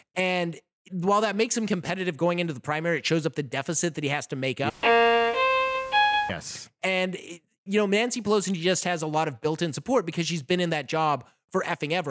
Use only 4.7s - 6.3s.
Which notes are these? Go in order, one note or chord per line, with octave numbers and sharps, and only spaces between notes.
A#3
C5
G#5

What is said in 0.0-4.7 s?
And while that makes him competitive going into the primary, it shows up the deficit that he has to make up.